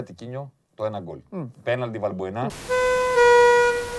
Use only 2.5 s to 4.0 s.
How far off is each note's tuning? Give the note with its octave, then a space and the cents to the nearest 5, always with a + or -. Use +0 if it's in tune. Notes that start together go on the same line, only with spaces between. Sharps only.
B4 +35
B4 -40